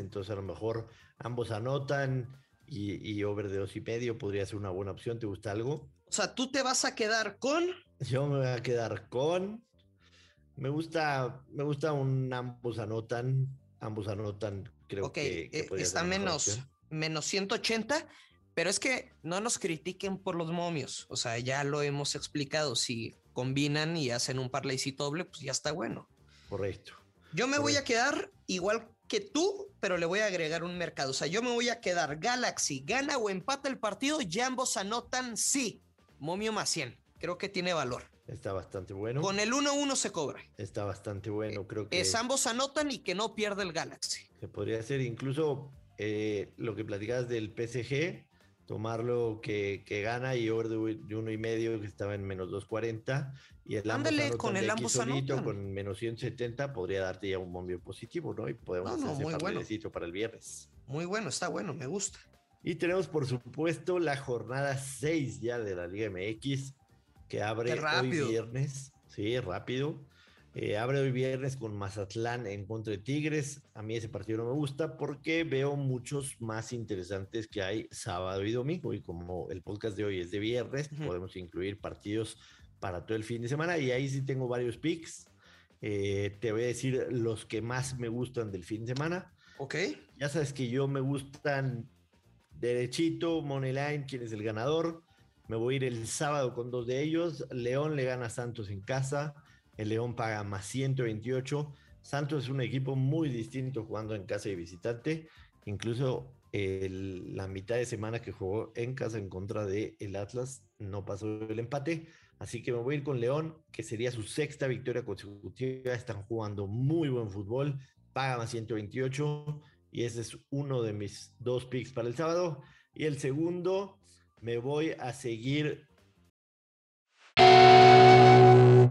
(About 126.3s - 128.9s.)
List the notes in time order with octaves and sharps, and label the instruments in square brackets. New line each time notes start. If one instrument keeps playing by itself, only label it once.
[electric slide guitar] B2 A4 F5 [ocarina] F#4 [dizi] F#5